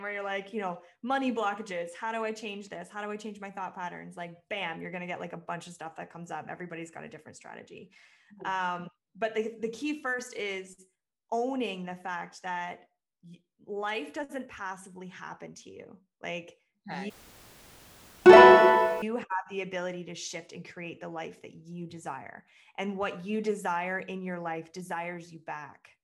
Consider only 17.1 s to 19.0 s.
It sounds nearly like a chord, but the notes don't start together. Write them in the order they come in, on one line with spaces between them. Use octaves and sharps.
F#4 A4 E5 B4